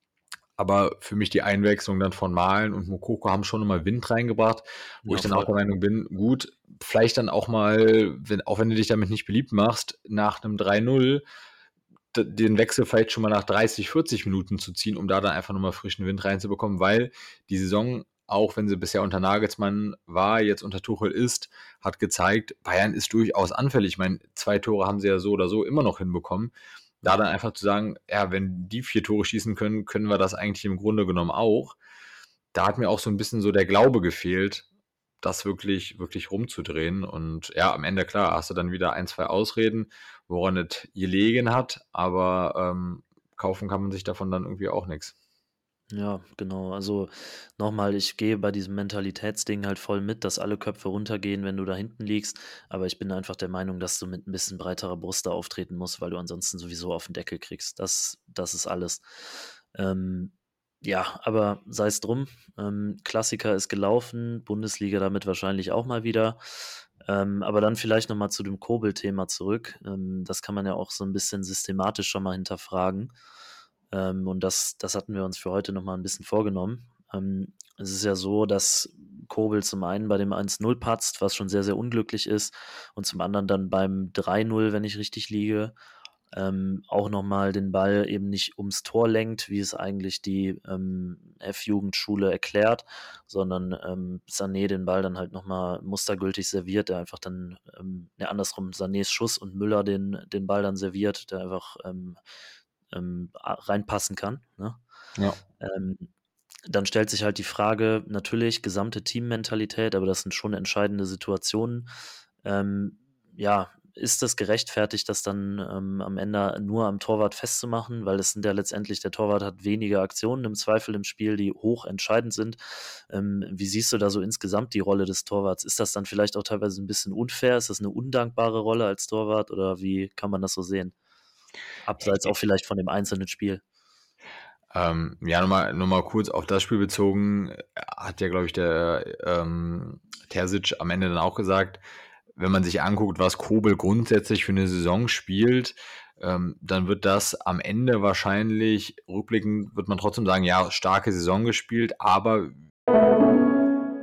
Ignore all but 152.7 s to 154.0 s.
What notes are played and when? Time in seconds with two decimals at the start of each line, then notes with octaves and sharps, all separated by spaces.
152.88 B3
152.93 A3
153.03 B3
153.11 A3
153.20 C#4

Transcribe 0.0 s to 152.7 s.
Aber für mich die Einwechslung dann von Malen und Mokoko haben schon immer Wind reingebracht, wo ja, ich dann voll. auch der Meinung bin, gut, vielleicht dann auch mal, wenn, auch wenn du dich damit nicht beliebt machst, nach einem 3-0 den Wechsel vielleicht schon mal nach 30, 40 Minuten zu ziehen, um da dann einfach nochmal frischen Wind reinzubekommen, weil die Saison, auch wenn sie bisher unter Nagelsmann war, jetzt unter Tuchel ist, hat gezeigt, Bayern ist durchaus anfällig. Ich meine, zwei Tore haben sie ja so oder so immer noch hinbekommen da dann einfach zu sagen, ja, wenn die vier Tore schießen können, können wir das eigentlich im Grunde genommen auch. Da hat mir auch so ein bisschen so der Glaube gefehlt, das wirklich, wirklich rumzudrehen. Und ja, am Ende, klar, hast du dann wieder ein, zwei Ausreden, woran es gelegen hat, aber ähm, kaufen kann man sich davon dann irgendwie auch nichts. Ja, genau. Also nochmal, ich gehe bei diesem Mentalitätsding halt voll mit, dass alle Köpfe runtergehen, wenn du da hinten liegst. Aber ich bin einfach der Meinung, dass du mit ein bisschen breiterer Brust da auftreten musst, weil du ansonsten sowieso auf den Deckel kriegst. Das, das ist alles. Ähm, ja, aber sei es drum. Ähm, Klassiker ist gelaufen, Bundesliga damit wahrscheinlich auch mal wieder. Ähm, aber dann vielleicht nochmal zu dem Kobel-Thema zurück. Ähm, das kann man ja auch so ein bisschen systematisch schon mal hinterfragen. Ähm, und das, das hatten wir uns für heute nochmal ein bisschen vorgenommen. Ähm, es ist ja so, dass Kobel zum einen bei dem 1-0 patzt, was schon sehr, sehr unglücklich ist, und zum anderen dann beim 3-0, wenn ich richtig liege, ähm, auch nochmal den Ball eben nicht ums Tor lenkt, wie es eigentlich die ähm, F-Jugendschule erklärt, sondern ähm, Sané den Ball dann halt nochmal mustergültig serviert, der einfach dann, ähm, ja andersrum, Sanés Schuss und Müller den, den Ball dann serviert, der einfach ähm, ähm, reinpassen kann. Ne? Ja. Ähm, dann stellt sich halt die Frage, natürlich gesamte Teammentalität, aber das sind schon entscheidende Situationen. Ähm, ja, ist das gerechtfertigt, das dann ähm, am Ende nur am Torwart festzumachen, weil es sind ja letztendlich, der Torwart hat weniger Aktionen im Zweifel im Spiel, die hoch entscheidend sind. Ähm, wie siehst du da so insgesamt die Rolle des Torwarts? Ist das dann vielleicht auch teilweise ein bisschen unfair? Ist das eine undankbare Rolle als Torwart oder wie kann man das so sehen? Abseits auch vielleicht von dem einzelnen Spiel. Ähm, ja, nochmal noch mal kurz auf das Spiel bezogen, hat ja, glaube ich, der ähm, Terzic am Ende dann auch gesagt, wenn man sich anguckt, was Kobel grundsätzlich für eine Saison spielt, ähm, dann wird das am Ende wahrscheinlich, rückblickend wird man trotzdem sagen, ja, starke Saison gespielt, aber